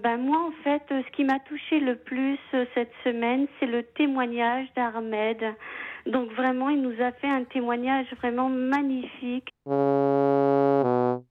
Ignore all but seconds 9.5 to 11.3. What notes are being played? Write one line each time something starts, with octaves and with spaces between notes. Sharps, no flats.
C#3
B2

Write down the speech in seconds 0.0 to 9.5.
ben moi, en fait, ce qui m'a touché le plus euh, cette semaine, c'est le témoignage d'Ahmed. Donc vraiment, il nous a fait un témoignage vraiment magnifique